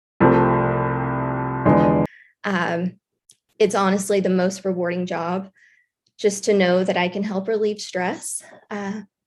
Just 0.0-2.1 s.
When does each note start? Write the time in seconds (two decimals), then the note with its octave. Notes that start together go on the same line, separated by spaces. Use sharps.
0.20 C2 C3 F3 A3 C4
1.65 E2 D3 F3 G#3 B3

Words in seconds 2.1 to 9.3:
Um, it's honestly the most rewarding job just to know that I can help relieve stress uh,